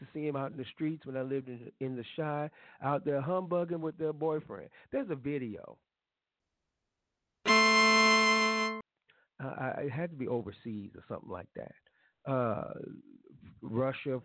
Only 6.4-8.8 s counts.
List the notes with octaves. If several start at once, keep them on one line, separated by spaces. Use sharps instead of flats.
A3 C6